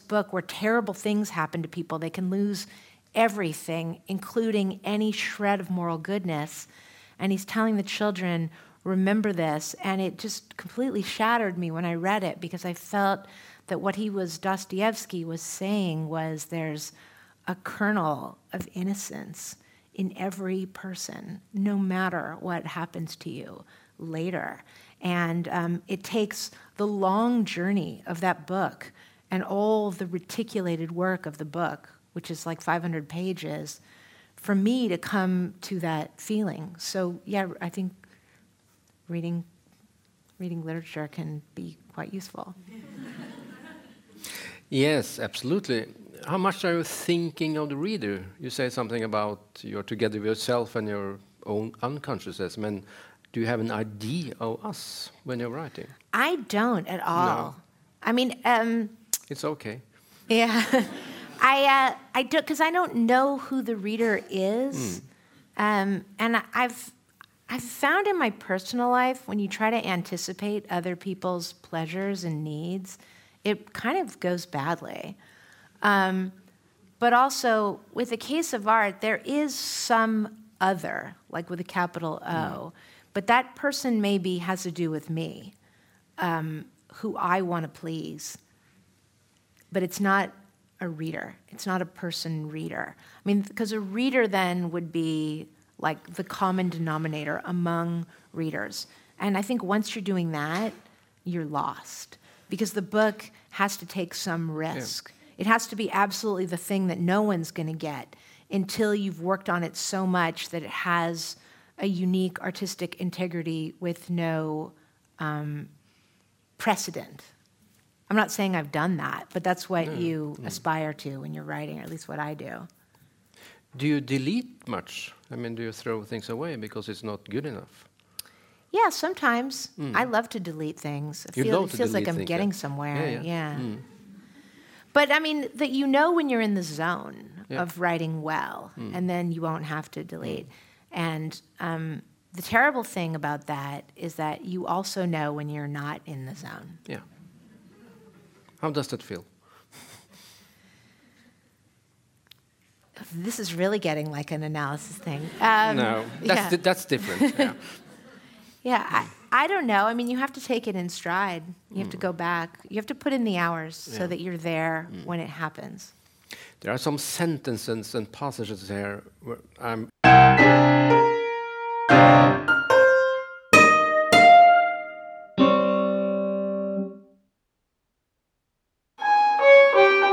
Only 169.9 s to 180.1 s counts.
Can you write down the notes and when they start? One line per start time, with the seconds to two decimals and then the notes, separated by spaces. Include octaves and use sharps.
170.04 C2 F#5 G5 G#6 E7
170.37 C3 D4 G#4 B6
170.90 A#4
171.89 G1 C3 D4 F5 G6
172.48 F6
172.70 C5
173.53 D#5
174.12 F5
175.38 G3 C4 C#5
179.01 G#5
179.41 C#5
179.74 G4 G5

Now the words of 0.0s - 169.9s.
book where terrible things happen to people. They can lose everything, including any shred of moral goodness. And he's telling the children, remember this. And it just completely shattered me when I read it because I felt that what he was, Dostoevsky was saying was there's a kernel of innocence in every person, no matter what happens to you later. And um, it takes the long journey of that book and all the reticulated work of the book, which is like 500 pages, for me to come to that feeling. So, yeah, I think reading, reading literature can be quite useful. Yes, absolutely. How much are you thinking of the reader? You say something about you're together with yourself and your own unconsciousness. I mean, do you have an idea of us when you're writing? I don't at all. No. I mean, um, it's okay. Yeah, I uh, I do because I don't know who the reader is, mm. um, and I've I've found in my personal life when you try to anticipate other people's pleasures and needs, it kind of goes badly. Um, but also, with a case of art, there is some other, like with a capital O. Mm but that person maybe has to do with me, um, who I want to please. But it's not a reader, it's not a person reader. I mean, because a reader then would be like the common denominator among readers. And I think once you're doing that, you're lost because the book has to take some risk. Yeah. It has to be absolutely the thing that no one's going to get until you've worked on it so much that it has a unique artistic integrity with no um, precedent. I'm not saying I've done that, but that's what you no. aspire to when you're writing, or at least what I do. Do you delete much? I mean, do you throw things away because it's not good enough? Yeah, sometimes. Mm. I love to delete things. It, feel, it feels like I'm getting yeah. somewhere. Yeah. yeah. yeah. Mm. But I mean, that you know when you're in the zone of writing well, mm. and then you won't have to delete. Mm. And um, the terrible thing about that is that you also know when you're not in the zone. Yeah. How does that feel? This is really getting like an analysis thing. Um, no, that's, yeah. di that's different. Yeah, yeah I, I, don't know. I mean, you have to take it in stride. You have mm. to go back. You have to put in the hours yeah. so that you're there mm. when it happens. There are some sentences and passages here where I'm